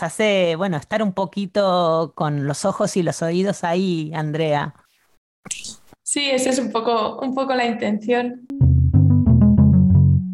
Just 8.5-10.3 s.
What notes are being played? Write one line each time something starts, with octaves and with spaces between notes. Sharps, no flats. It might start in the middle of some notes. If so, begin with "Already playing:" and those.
Already playing: C#4
E2 C3
G2 D3 C4
B3
E2 B2 A3
G#3
F2 C#3 G#3
F#3
F#2 C#3